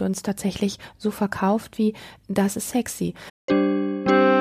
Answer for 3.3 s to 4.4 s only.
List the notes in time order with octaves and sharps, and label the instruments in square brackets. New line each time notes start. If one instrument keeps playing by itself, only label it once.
[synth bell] G3 D4 G4 C5
[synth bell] G3 D4 G4 C5 [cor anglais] C4